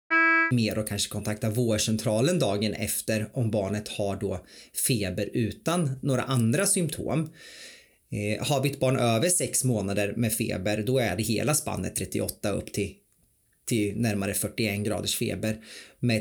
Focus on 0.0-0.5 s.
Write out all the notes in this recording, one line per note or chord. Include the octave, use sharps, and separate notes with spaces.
E4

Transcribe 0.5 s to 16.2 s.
mer och kanske kontakta vårdcentralen dagen efter om barnet har då feber utan några andra symptom. Eh, har vi ett barn över 6 månader med feber, då är det hela spannet 38 upp till till närmare 41 graders feber med